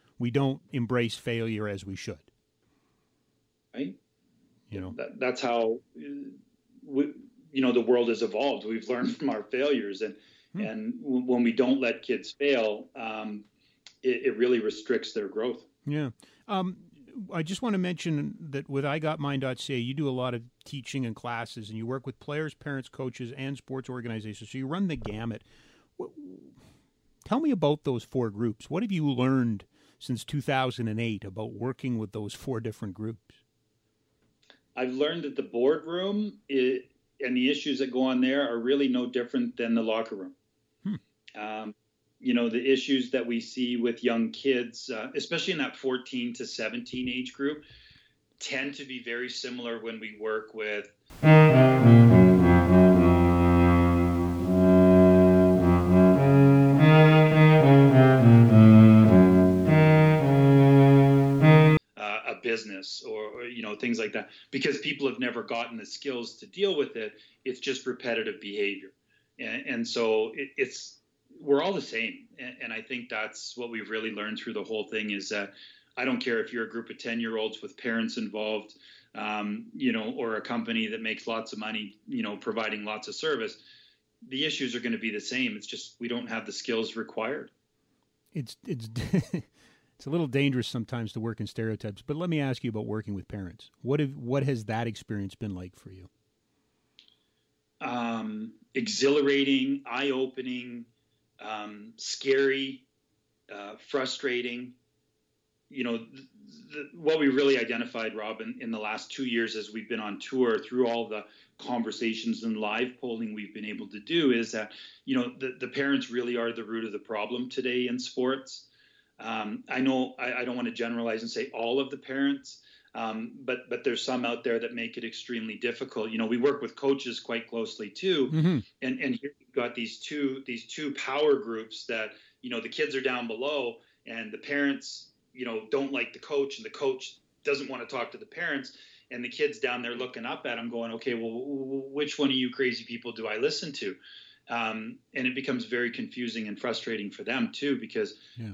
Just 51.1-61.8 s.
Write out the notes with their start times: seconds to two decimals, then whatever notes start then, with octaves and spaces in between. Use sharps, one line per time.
51.24 D#3
51.53 C3
51.83 A#2
52.11 F#2
52.40 F2
52.70 F#2
52.98 F2
54.43 F#2
55.59 F2
55.89 F#2
56.18 C#3
56.76 D#3
57.34 D#3
57.63 C#3
57.92 C3
58.21 A#2
58.50 A2
59.08 F#2
59.67 D#3
60.24 C#3
61.41 D#3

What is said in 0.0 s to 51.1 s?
We don't embrace failure as we should, right? You know, that, that's how we, you know the world has evolved. We've learned from our failures, and hmm. and when we don't let kids fail. Um, it, it really restricts their growth. Yeah. Um, I just want to mention that with iGotMine.ca, you do a lot of teaching and classes, and you work with players, parents, coaches, and sports organizations. So you run the gamut. Tell me about those four groups. What have you learned since 2008 about working with those four different groups? I've learned that the boardroom is, and the issues that go on there are really no different than the locker room. Hmm. Um, you know the issues that we see with young kids uh, especially in that 14 to 17 age group tend to be very similar when we work with